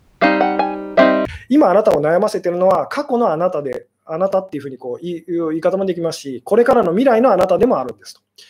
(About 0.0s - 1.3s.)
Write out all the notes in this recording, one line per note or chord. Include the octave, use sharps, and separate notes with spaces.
G3 C4 D#4 F5
F#5
G#5
G3 C4 D#4 E5